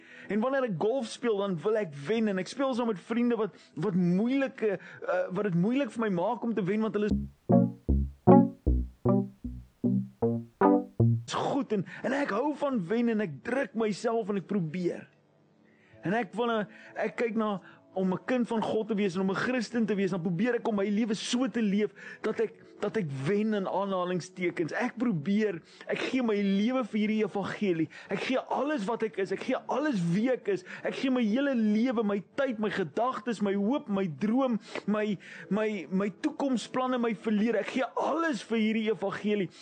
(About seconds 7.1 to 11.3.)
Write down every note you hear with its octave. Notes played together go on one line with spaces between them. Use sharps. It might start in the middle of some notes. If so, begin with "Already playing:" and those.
C#2
B2 F#3 A#3 C#4
C#2
B2 F#3 A#3 C#4
B1
B2 G3
B1
B2 G3
A#2
G3 B3 D4
A#2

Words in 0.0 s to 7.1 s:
En wanneer ek golf speel, dan wil ek wen en ek speel saam met vriende wat wat moeilike uh, wat dit moeilik vir my maak om te wen want hulle